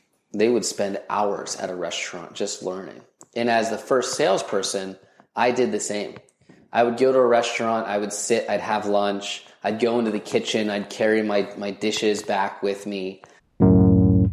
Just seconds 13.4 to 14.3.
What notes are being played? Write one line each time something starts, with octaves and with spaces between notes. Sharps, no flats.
C#2 F#2 A2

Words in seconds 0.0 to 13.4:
they would spend hours at a restaurant just learning. And as the first salesperson, I did the same. I would go to a restaurant, I would sit, I'd have lunch, I'd go into the kitchen, I'd carry my, my dishes back with me.